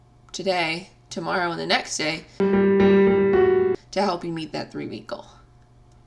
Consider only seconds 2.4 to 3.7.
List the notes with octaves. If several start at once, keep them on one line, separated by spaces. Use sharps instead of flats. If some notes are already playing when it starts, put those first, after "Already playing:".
Already playing: G3
G3
G3
G3
F#4